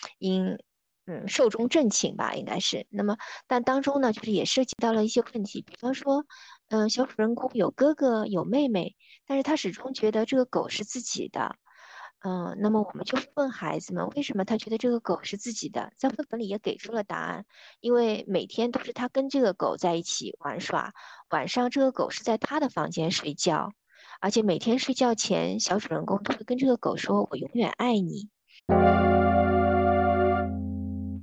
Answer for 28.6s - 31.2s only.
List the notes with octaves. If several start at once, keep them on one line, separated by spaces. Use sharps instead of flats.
F2 G#3 C4 F#4 D5 F5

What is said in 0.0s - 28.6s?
因嗯寿终正寝吧，应该是。那么但当中呢，就是也涉及到了一些问题，比方说，嗯，小主人公有哥哥有妹妹，但是他始终觉得这个狗是自己的。嗯，那么我们就问孩子们，为什么他觉得这个狗是自己的？在绘本里也给出了答案，因为每天都是他跟这个狗在一起玩耍，晚上这个狗是在他的房间睡觉，而且每天睡觉前，小主人公都会跟这个狗说“我永远爱你”。